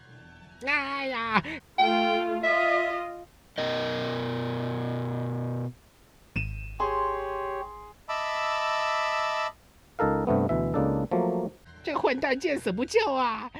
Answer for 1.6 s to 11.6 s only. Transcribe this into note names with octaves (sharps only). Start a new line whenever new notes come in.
A3 F4 G5
F4 D#5 E5
B2 A#4 D#5
G#1 D#7 E7
G4 G#4 C#5 C6
D#5 E5 A5 B5 D6 E6
C#2 D#4 A4 A#4 F5
G2 C3 A3 B3
D2 B2 E3 E5
C#2 C#3 A#3 D4 D#4 A4
F3 F#3 A3 A#3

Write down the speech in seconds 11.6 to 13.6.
这混蛋见死不救啊！